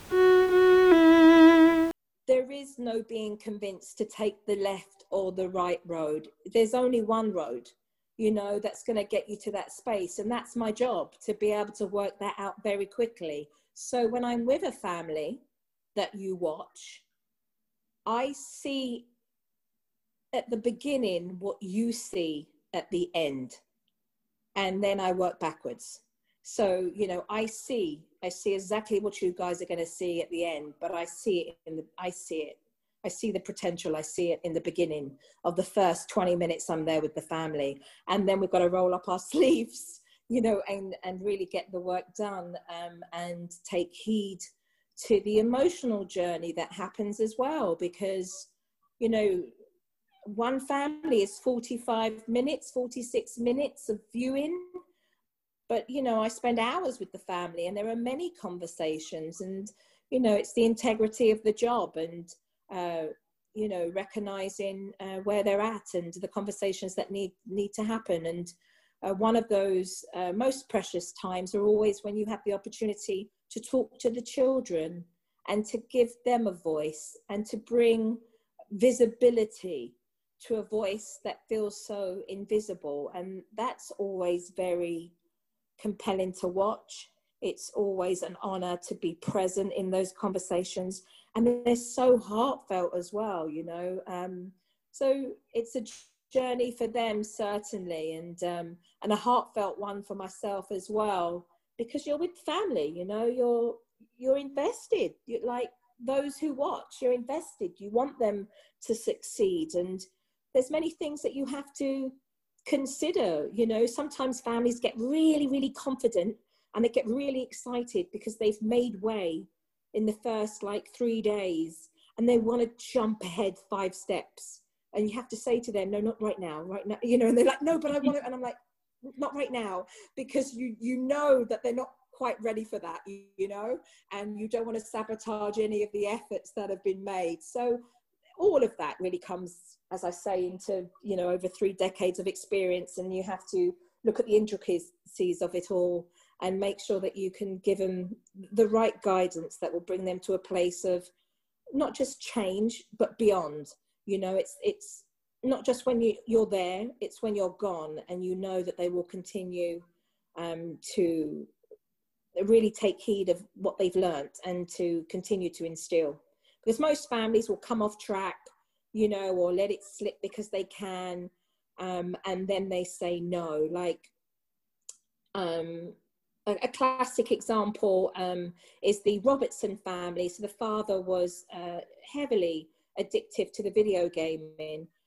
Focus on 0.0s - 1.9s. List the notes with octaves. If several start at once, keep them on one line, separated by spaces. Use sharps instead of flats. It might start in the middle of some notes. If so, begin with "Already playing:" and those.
F#4
F#4
E4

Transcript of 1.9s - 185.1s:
there is no being convinced to take the left or the right road. There's only one road, you know, that's going to get you to that space. And that's my job to be able to work that out very quickly. So when I'm with a family that you watch, I see at the beginning what you see at the end. And then I work backwards. So, you know, I see, I see exactly what you guys are going to see at the end, but I see it in the, I see it. I see the potential. I see it in the beginning of the first 20 minutes I'm there with the family. And then we've got to roll up our sleeves, you know, and, and really get the work done um, and take heed to the emotional journey that happens as well. Because, you know, one family is 45 minutes, 46 minutes of viewing but you know i spend hours with the family and there are many conversations and you know it's the integrity of the job and uh, you know recognizing uh, where they're at and the conversations that need need to happen. And uh, one of those uh, most precious times are always when you have the opportunity to talk to the children and to give them a voice and to bring visibility to a voice that feels so invisible. And that's always very compelling to watch. It's always an honor to be present in those conversations. And they're so heartfelt as well, you know. Um, so it's a journey for them, certainly, and, um, and a heartfelt one for myself as well, because you're with family, you know, you're, you're invested. You're like those who watch, you're invested. You want them to succeed. And there's many things that you have to consider you know sometimes families get really really confident and they get really excited because they've made way in the first like three days and they want to jump ahead five steps. And you have to say to them no not right now right now you know and they're like no but i want to and i'm like not right now because you you know that they're not quite ready for that you, you know and you don't want to sabotage any of the efforts that have been made. So all of that really comes, as I say, into you know over three decades of experience, and you have to look at the intricacies of it all and make sure that you can give them the right guidance that will bring them to a place of not just change but beyond. You know, it's it's not just when you, you're there; it's when you're gone, and you know that they will continue um, to really take heed of what they've learnt and to continue to instill because most families will come off track, you know, or let it slip because they can, um, and then they say no. Like um, a, a, classic example um, is the Robertson family. So the father was uh, heavily addictive to the video gaming,